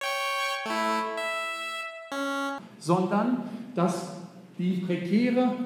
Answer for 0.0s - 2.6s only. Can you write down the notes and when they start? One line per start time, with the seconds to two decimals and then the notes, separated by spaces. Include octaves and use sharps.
0.01 C#5 G5 C#6
0.66 A3 E4
1.17 E5
2.12 C#4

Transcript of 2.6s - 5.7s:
sondern dass die prekäre